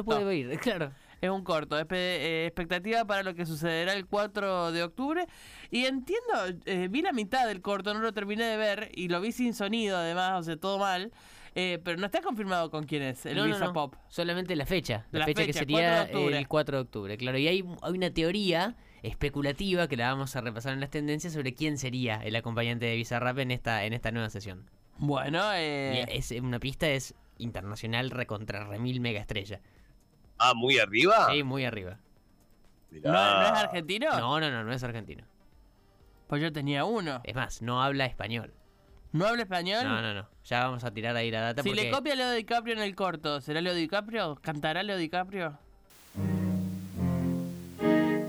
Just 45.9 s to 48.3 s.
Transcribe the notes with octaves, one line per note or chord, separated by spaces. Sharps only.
G2 D#3 F#3
F2 C3 F3
D#3 F#3 A#3 D#4 G#4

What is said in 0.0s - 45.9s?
lo puede ver, claro. Es un corto, espe- eh, expectativa para lo que sucederá el 4 de octubre. Y entiendo, eh, vi la mitad del corto, no lo terminé de ver y lo vi sin sonido además, o sea, todo mal. eh, pero no está confirmado con quién es, el No, no, Visa no, Pop. Solamente la fecha. La, La fecha, que sería 4 de octubre. el 4 de octubre, claro. Y hay, hay una teoría especulativa que la vamos a repasar en las tendencias sobre quién sería el acompañante de Bizarrap en esta, en esta nueva sesión. Bueno, eh, es, una pista es internacional recontra remil mega estrella. Ah, muy arriba. Sí, muy arriba. Mirá. ¿no, no es argentino? No, no, no, no es argentino. Pues yo tenía uno. Es más, no habla español. ¿No habla español? No, no, no. Ya vamos a tirar ahí la data Si porque... le copia a Leo DiCaprio en el corto, ¿será Leo DiCaprio? ¿Cantará Leo DiCaprio?